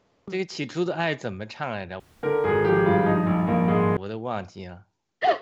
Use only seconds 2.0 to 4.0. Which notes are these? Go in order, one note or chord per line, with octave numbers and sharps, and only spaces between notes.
D3 A#4
G#1 G#4
F3 G4
G2 F4
F3 D#4
A#1
A#1 A#3
G#2 G#3